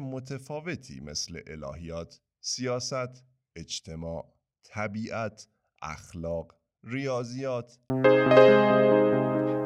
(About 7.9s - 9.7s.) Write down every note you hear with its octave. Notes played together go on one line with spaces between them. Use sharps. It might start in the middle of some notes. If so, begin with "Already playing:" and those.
Already playing: C3
D#4 G#4 C5
C3 D#5
G#4 C5
G#3
C3
D#4
C3
D#4